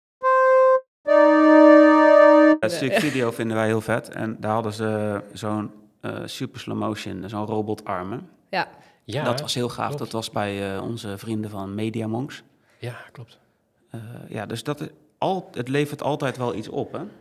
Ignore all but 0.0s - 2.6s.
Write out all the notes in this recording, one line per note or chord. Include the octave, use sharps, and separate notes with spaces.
C5
D#4 D5